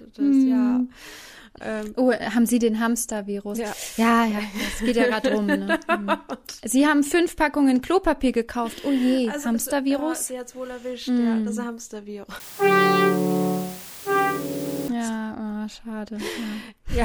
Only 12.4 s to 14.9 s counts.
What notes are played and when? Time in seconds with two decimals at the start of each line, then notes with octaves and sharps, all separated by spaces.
12.60 D2 D3 F#3 G4
14.07 E2 D3 F#3 C#4 G4